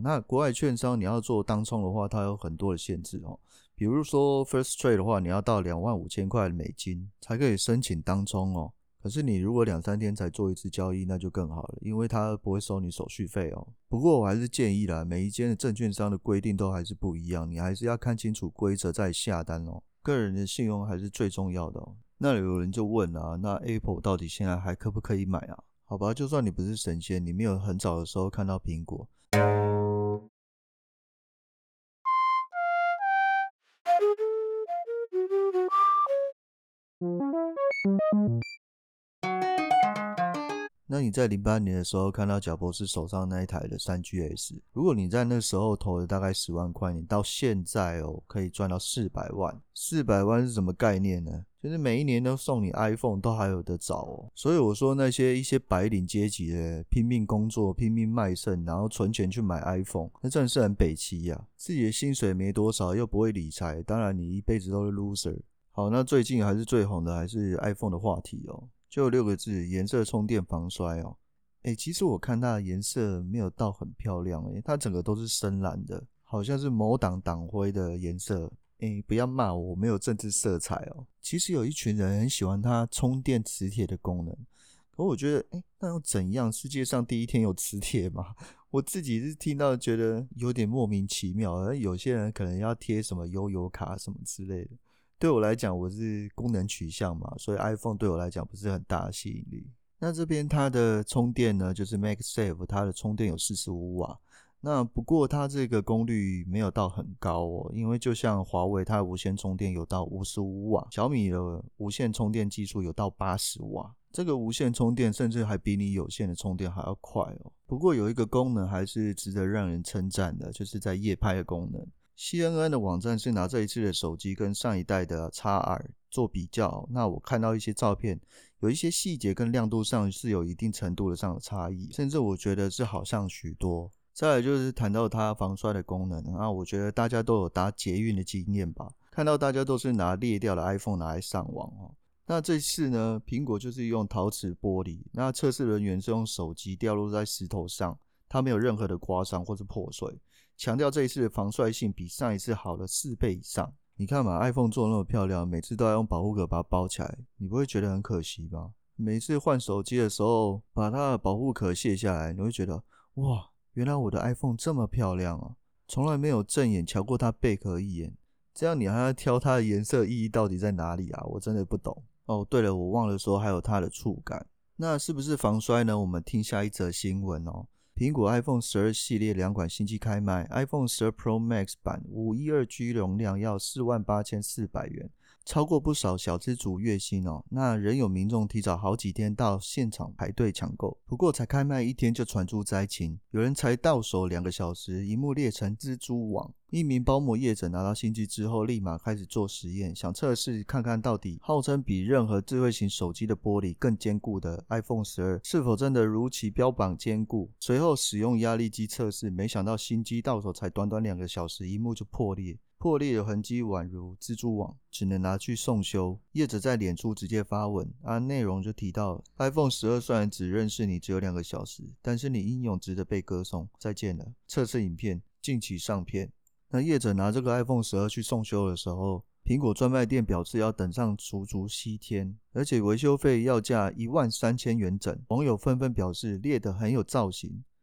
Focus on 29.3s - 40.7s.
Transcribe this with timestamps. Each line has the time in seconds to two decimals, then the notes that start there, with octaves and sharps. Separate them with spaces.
29.33 G#2
32.07 C6
32.55 F5
33.01 G5
33.87 F5
34.00 G#4
34.18 A4
34.67 F5
34.87 A#4
35.12 F#4
35.29 G4
35.53 F#4
35.70 D6
36.08 C#5
37.01 F3
37.20 C#4
37.33 E4
37.56 C#5
37.71 C#7
37.85 G3
37.99 D#5
38.13 G#3
38.27 A#2
38.42 D7
39.23 F#3
39.42 F#4
39.58 D#4
39.71 F#5
39.83 G#3
39.96 G#3
40.17 F3
40.34 D4
40.49 G#4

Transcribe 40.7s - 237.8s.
那你在零八年的时候看到贾博士手上那一台的三 GS，如果你在那时候投了大概十万块，你到现在哦可以赚到四百万。四百万是什么概念呢？就是每一年都送你 iPhone 都还有得找哦。所以我说那些一些白领阶级的拼命工作、拼命卖肾，然后存钱去买 iPhone，那真的是很北七呀。自己的薪水没多少，又不会理财，当然你一辈子都是 loser。好，那最近还是最红的还是 iPhone 的话题哦。就六个字，颜色充电防摔哦。诶，其实我看它的颜色没有到很漂亮，诶，它整个都是深蓝的，好像是某党党徽的颜色。诶，不要骂我，我没有政治色彩哦。其实有一群人很喜欢它充电磁铁的功能，可我觉得，诶，那又怎样？世界上第一天有磁铁吗？我自己是听到觉得有点莫名其妙，而有些人可能要贴什么悠游卡什么之类的。对我来讲，我是功能取向嘛，所以 iPhone 对我来讲不是很大的吸引力。那这边它的充电呢，就是 MagSafe，它的充电有四十五瓦。那不过它这个功率没有到很高哦，因为就像华为，它的无线充电有到五十五瓦，小米的无线充电技术有到八十瓦。这个无线充电甚至还比你有线的充电还要快哦。不过有一个功能还是值得让人称赞的，就是在夜拍的功能。CNN 的网站是拿这一次的手机跟上一代的 XR 做比较，那我看到一些照片，有一些细节跟亮度上是有一定程度的上的差异，甚至我觉得是好上许多。再来就是谈到它防摔的功能，那我觉得大家都有搭捷运的经验吧，看到大家都是拿裂掉的 iPhone 拿来上网哦。那这次呢，苹果就是用陶瓷玻璃，那测试人员是用手机掉落在石头上。它没有任何的刮伤或是破碎，强调这一次的防摔性比上一次好了四倍以上。你看嘛，iPhone 做那么漂亮，每次都要用保护壳把它包起来，你不会觉得很可惜吗？每次换手机的时候，把它的保护壳卸下来，你会觉得 哇，原来我的 iPhone 这么漂亮啊！从来没有正眼瞧过它贝壳一眼，这样你还要挑它的颜色意义到底在哪里啊？我真的不懂。哦，对了，我忘了说还有它的触感，那是不是防摔呢？我们听下一则新闻哦。苹果 iPhone 十二系列两款新机开卖，iPhone 十二 Pro Max 版五一二 G 容量要四万八千四百元。超过不少小资族月薪哦，那仍有民众提早好几天到现场排队抢购。不过才开卖一天就传出灾情，有人才到手两个小时，萤幕裂成蜘蛛网。一名包膜业者拿到新机之后，立马开始做实验，想测试看看到底号称比任何智慧型手机的玻璃更坚固的 iPhone 十二是否真的如其标榜坚固。随后使用压力机测试，没想到新机到手才短短两个小时，萤幕就破裂。破裂的痕迹宛如蜘蛛网，只能拿去送修。业者在脸书直接发文，啊，内容就提到：iPhone 十二虽然只认识你只有两个小时，但是你英勇值得被歌颂。再见了。测试影片近期上片。那业者拿这个 iPhone 十二去送修的时候，苹果专卖店表示要等上足足七天，而且维修费要价一万三千元整。网友纷纷表示裂得很有造型，